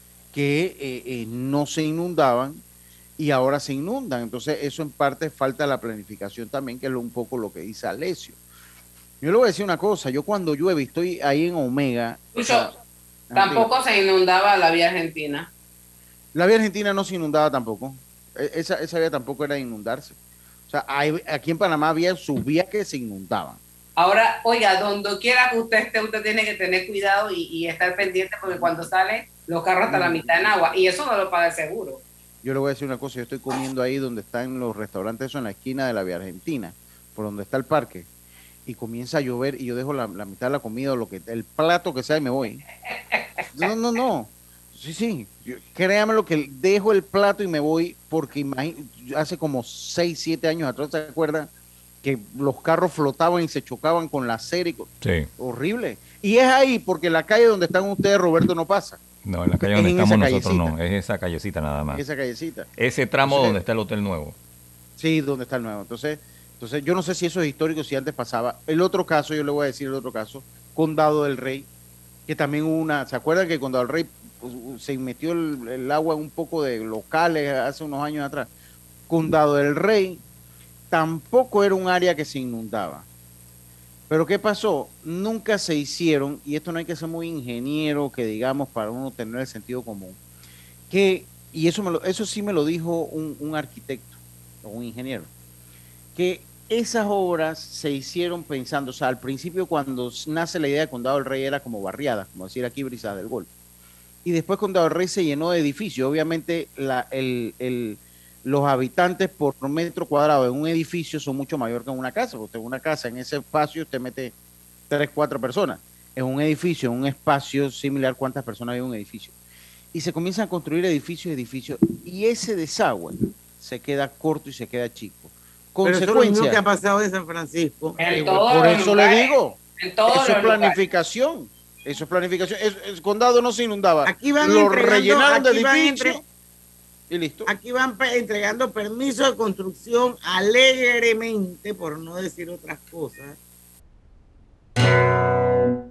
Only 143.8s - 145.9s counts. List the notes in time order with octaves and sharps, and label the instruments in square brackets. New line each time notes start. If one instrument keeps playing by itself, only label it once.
[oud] F#2 B2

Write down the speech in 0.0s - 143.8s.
que eh, eh, no se inundaban y ahora se inundan. Entonces, eso en parte falta la planificación también, que es lo- un poco lo que dice Alessio. Yo le voy a decir una cosa, yo cuando llueve y estoy ahí en Omega. Lucho, o sea, Tampoco se inundaba la vía argentina. La vía argentina no se inundaba tampoco. E- Esa, esa vía tampoco era de inundarse. O sea, hay- aquí en Panamá había sus vías que se inundaban. Ahora, oiga, donde quiera que usted esté, usted tiene que tener cuidado y, y estar pendiente porque cuando sale los carros hasta la Mm. mitad en agua y eso no lo paga el seguro. Yo le voy a decir una cosa, yo estoy comiendo ahí donde están los restaurantes, eso en la esquina de la vía argentina, por donde está el parque, y comienza a llover y yo dejo la, la mitad de la comida o lo que el plato que sea y me voy. No, no, no. Sí, sí. Yo- créame lo que dejo el plato y me voy porque hace como 6, 7 años atrás, ¿se acuerdan? Que los carros flotaban y se chocaban con la acera y con- Sí. horrible. Y es ahí porque la calle donde están ustedes, Roberto, no pasa. No, en la calle donde estamos nosotros no, es esa callecita nada más. Esa callecita. Ese tramo Entonces- donde está el hotel nuevo. Sí, donde está el nuevo. Entonces, entonces yo no sé si eso es histórico, si antes pasaba. El otro caso, yo le voy a decir el otro caso, Condado del Rey, que también hubo una, ¿se acuerdan que Condado del Rey se metió el, agua en un poco de locales hace unos años atrás? Condado del Rey tampoco era un área que se inundaba. Pero ¿qué pasó? Nunca se hicieron, y esto no hay que ser muy ingeniero, que digamos, para uno tener el sentido común, que, y eso, eso sí me lo dijo un, arquitecto o un ingeniero, que esas obras se hicieron pensando, o sea, al principio cuando nace la idea de Condado del Rey era como barriada, como decir aquí Brisas del Golfo. Y después Condado Rey se llenó de edificios. Obviamente la, el, el- los habitantes por metro cuadrado en un edificio son mucho mayor que en una casa. porque en una casa, en ese espacio, usted mete tres, cuatro personas. En un edificio, en un espacio similar, ¿cuántas personas hay en un edificio? Y se comienzan a construir edificios, edificios, y ese desagüe se queda corto y se queda chico. Pero eso es lo mismo Consecuencia. que ha pasado en San Francisco. En por eso lugares, le digo, En todos eso es lugares. Eso es planificación. Es- el condado no se inundaba. Aquí van Lo rellenaron de edificios y listo. Aquí van entregando permisos de construcción alegremente, por no decir otras cosas,